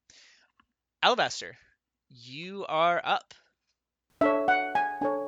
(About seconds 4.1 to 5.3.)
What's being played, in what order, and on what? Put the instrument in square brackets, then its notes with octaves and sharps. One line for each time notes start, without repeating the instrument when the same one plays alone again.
[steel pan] D4 A4 C#5 E5
F#5
G#5
D4 A4 C#5 G#5